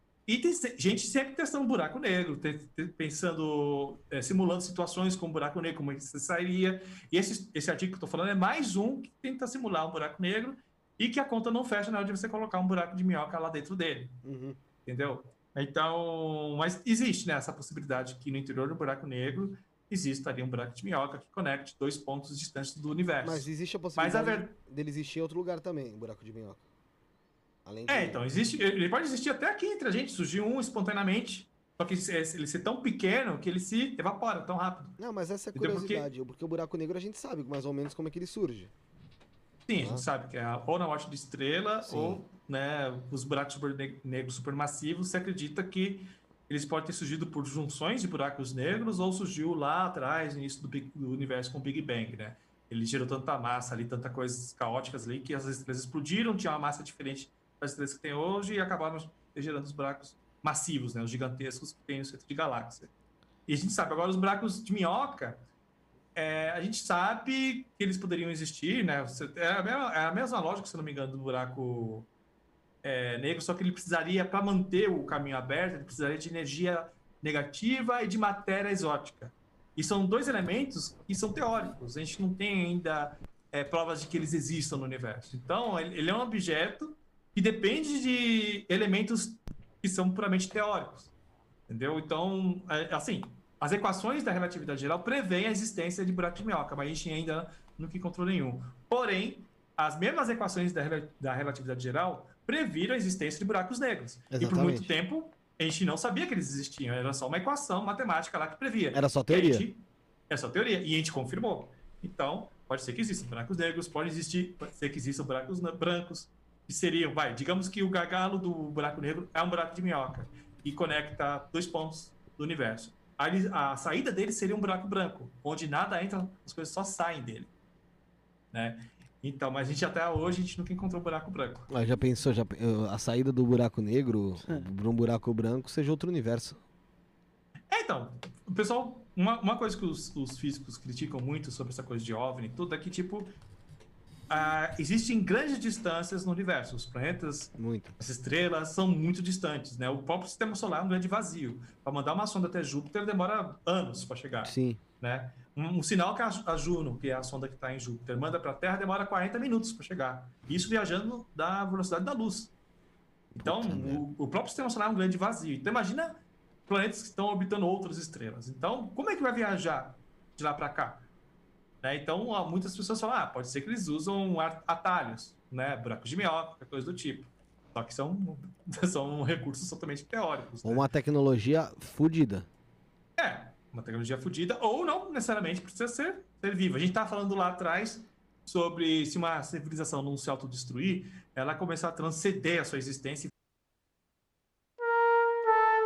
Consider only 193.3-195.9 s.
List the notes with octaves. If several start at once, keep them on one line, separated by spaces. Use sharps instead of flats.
A#4
A4